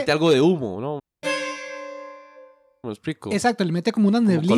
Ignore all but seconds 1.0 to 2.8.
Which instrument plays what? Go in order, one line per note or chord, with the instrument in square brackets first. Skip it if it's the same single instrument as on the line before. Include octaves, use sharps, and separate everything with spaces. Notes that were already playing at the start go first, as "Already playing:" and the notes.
[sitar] D4 C5 C#5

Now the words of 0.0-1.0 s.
mete algo de humo, ¿no?